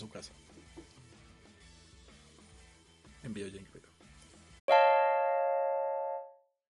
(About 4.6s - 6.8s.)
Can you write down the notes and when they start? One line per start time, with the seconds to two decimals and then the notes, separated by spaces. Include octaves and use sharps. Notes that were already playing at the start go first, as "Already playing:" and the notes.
4.68 C#5 D#5 F5 A5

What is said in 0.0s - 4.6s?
su casa. Envío ya incluido.